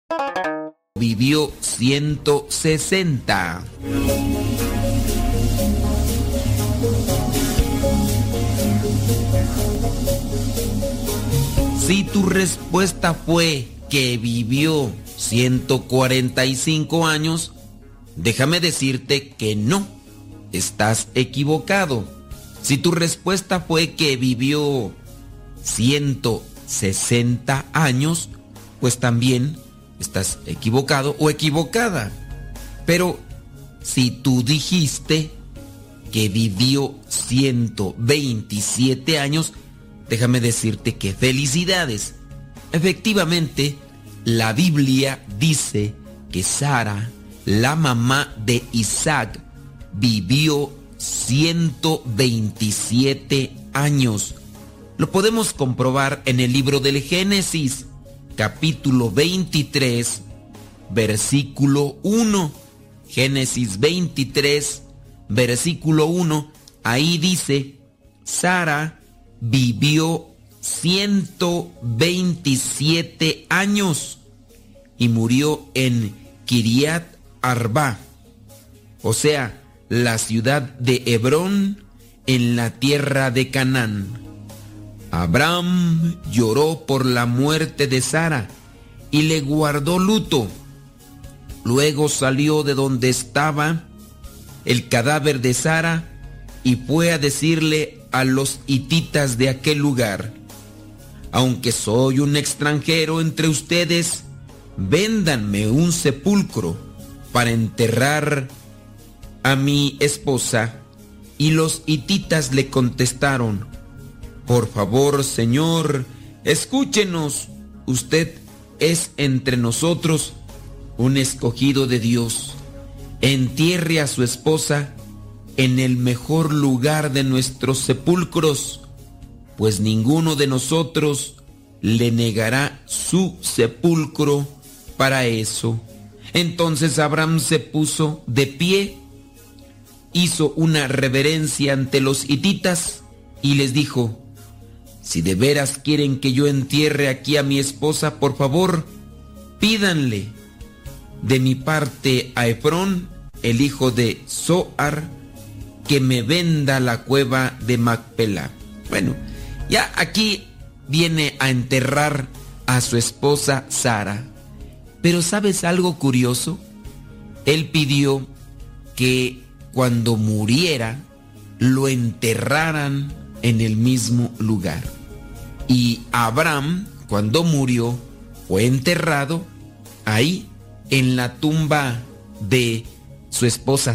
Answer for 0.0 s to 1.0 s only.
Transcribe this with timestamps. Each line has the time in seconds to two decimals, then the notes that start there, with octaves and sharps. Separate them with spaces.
0.11 E4
0.19 C#4
0.27 F3
0.36 F#3
0.44 D#3